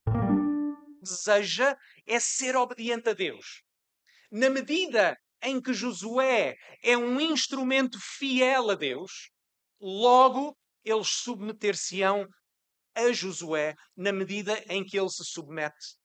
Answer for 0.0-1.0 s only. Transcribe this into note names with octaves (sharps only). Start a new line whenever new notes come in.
A2
A#3
G3
D4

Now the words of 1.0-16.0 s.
deseja é ser obediente a Deus. Na medida em que Josué é um instrumento fiel a Deus, logo eles submeter-se-ão a Josué na medida em que ele se submete